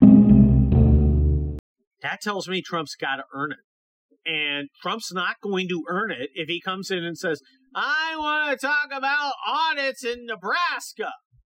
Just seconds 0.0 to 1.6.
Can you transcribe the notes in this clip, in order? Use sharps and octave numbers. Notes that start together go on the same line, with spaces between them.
A#2 G#3 C4
C2 C3
D2 B2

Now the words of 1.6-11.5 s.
That tells me Trump's got to earn it. And Trump's not going to earn it if he comes in and says, I want to talk about audits in Nebraska.